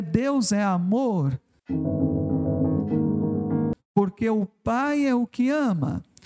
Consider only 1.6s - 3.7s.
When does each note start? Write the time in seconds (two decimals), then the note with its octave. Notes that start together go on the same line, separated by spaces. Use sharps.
1.69 F2 D#3
1.84 G1
2.00 F2 D#3
2.15 G1
2.29 F2 D#3
2.45 G1
2.60 F2 D#3
2.76 G#2
2.90 D#3 A#3
3.06 G#2
3.20 D#3 A#3
3.35 G#2
3.50 D#3 A#3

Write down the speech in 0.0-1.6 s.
Deus é amor,